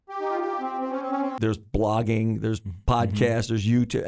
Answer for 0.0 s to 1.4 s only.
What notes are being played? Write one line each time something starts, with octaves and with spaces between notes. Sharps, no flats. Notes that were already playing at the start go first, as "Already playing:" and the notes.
G4
D#4
F4
G4
C4
C4
C#4
C4
C#4
C4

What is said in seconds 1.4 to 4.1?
There's blogging. There's Mm-hmm. podcasts. There's YouTube.